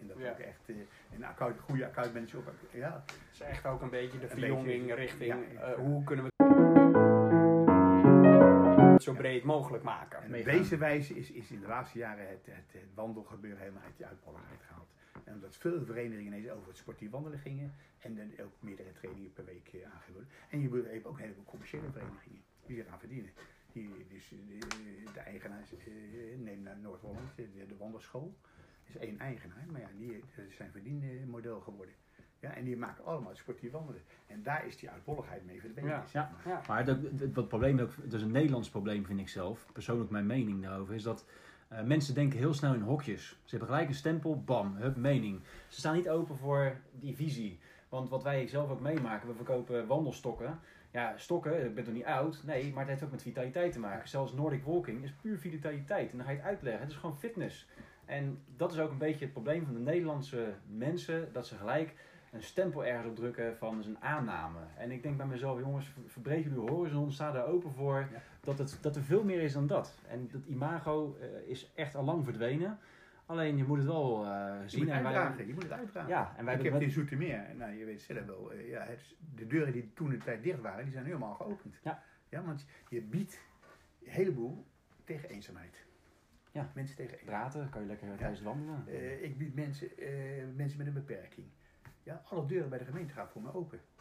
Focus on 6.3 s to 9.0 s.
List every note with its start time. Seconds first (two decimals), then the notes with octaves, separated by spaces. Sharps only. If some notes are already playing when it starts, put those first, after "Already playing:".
6.40 C#4
6.50 C#4
6.57 E3 B3
6.76 C#4
6.94 A2 B4
7.31 E3
7.67 F#2
8.04 C#3 F#3
8.24 D#5
8.32 C#5
8.41 F#2 B4
8.65 D#5
8.77 C#3 F#3 F#5